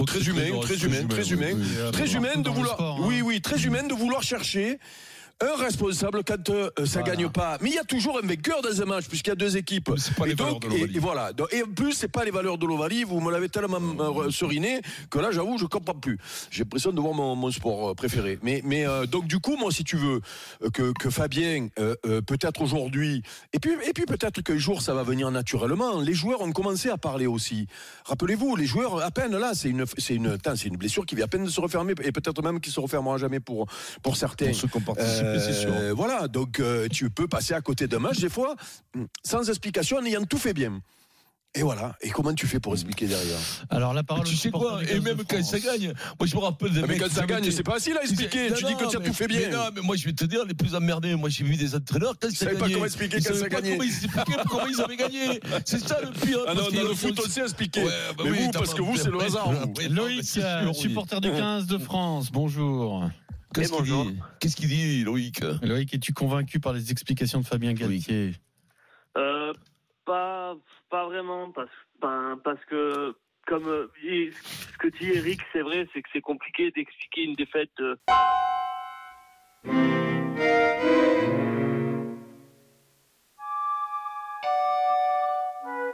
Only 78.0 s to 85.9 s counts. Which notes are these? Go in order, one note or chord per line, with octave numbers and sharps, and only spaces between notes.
F#5 G5 C6 E6
C3 E3 A#3 C4 G4
D#4 A#4 F5
C4 D#4 E4 B4 C5
A#2 C#3
G#5 D6
D5 F#5 D6
C#4 B4